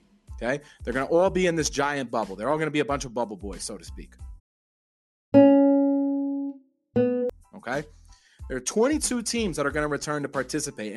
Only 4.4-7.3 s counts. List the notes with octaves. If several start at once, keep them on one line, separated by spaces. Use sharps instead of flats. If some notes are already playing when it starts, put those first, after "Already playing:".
C#4
B3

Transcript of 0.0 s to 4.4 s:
Okay? They're going to all be in this giant bubble. They're all going to be a bunch of bubble boys, so to speak.